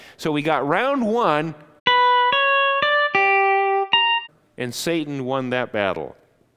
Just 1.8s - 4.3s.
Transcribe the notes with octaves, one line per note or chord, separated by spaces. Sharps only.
B4
C#5
D5
G4
A#5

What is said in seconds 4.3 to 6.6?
and Satan won that battle.